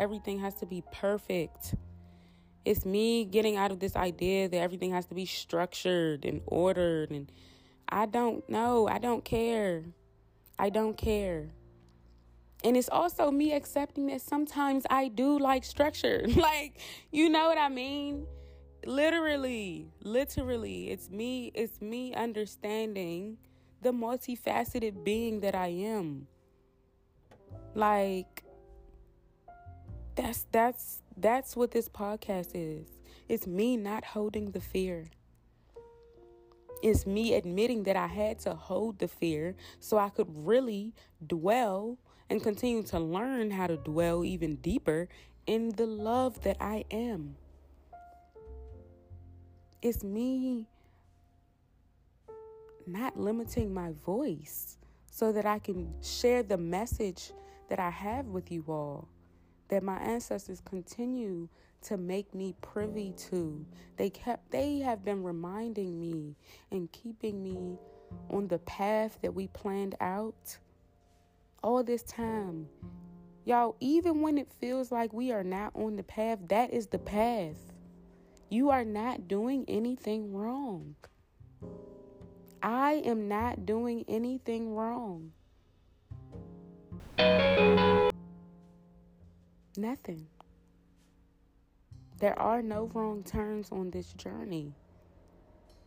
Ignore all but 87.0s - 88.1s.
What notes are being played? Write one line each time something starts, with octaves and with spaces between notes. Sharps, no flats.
F#2 B4 D#5
A#4 C#5
F#2 G#4 B4
G#4 B4